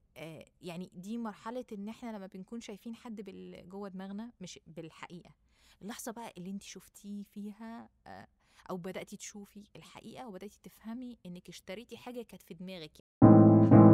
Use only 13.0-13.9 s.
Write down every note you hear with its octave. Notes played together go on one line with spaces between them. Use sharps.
A2 E3 G#3 C4 D#4
A2 E3 G#3 C4 D#4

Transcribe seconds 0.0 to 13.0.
آه، يعني دي مرحلة إن إحنا لما بنكون شايفين حد جوه دماغنا مش بالحقيقة. اللحظة بقى اللي انت شفتيه فيها آه، أو بداتي تشوفي الحقيقة وبداتي تفهمي انك اشتريتي حاجة كانت في دماغك.